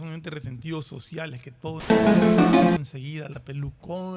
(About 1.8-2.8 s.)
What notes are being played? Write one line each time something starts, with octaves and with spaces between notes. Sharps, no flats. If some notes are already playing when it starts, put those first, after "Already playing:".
A2 A3
G#3
F3
A3
A2 D4 F#4
C#4 F4
F3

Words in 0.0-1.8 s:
son gente resentidos sociales que todo